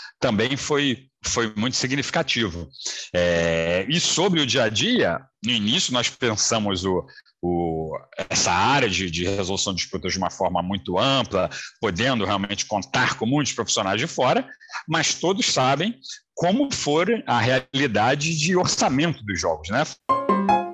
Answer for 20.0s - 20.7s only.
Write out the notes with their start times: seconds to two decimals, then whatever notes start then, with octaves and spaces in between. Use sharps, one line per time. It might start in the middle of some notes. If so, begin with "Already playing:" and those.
20.09 C#4 C6
20.29 G3 C6
20.49 F4 G#5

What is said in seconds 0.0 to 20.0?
também foi foi muito significativo. É, e sobre o dia a dia, no início nós pensamos o, o, essa área de, de, resolução de disputas de uma forma muito ampla, podendo realmente contar com muitos profissionais de fora, mas todos sabem como for a realidade de orçamento dos jogos, né?